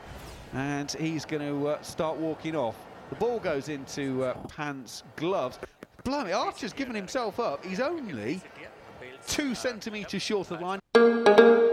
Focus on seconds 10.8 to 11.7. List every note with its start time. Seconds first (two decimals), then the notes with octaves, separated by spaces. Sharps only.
10.95 A#3
11.26 G#3
11.38 A#3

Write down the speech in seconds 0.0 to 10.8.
And he's going to uh, start walking off. The ball goes into uh, Pant's gloves. Blimey, Archer's given himself up. He's only two centimetres short of the line.